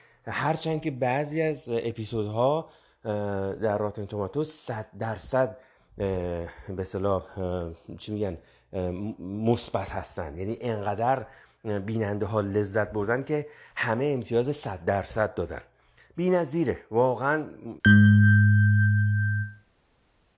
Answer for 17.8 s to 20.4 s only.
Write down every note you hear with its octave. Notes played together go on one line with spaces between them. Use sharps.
G#2 G6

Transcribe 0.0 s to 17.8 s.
هرچند که بعضی از اپیزودها در راتن توماتو 100 درصد به صلاح چی میگن مثبت هستن. یعنی انقدر بیننده ها لذت بردن که همه امتیاز 100 درصد دادن. بی‌نظیره. واقعا